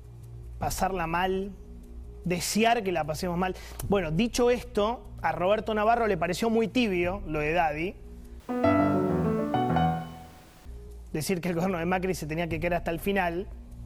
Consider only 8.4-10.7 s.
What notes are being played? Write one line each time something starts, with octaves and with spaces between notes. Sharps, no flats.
B3
G2 E5
G1
F#3
E2
A3
D4
B2 F#5
E2
F#5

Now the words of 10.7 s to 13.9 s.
decir que el gobierno de Macri se tenía que quedar hasta el final.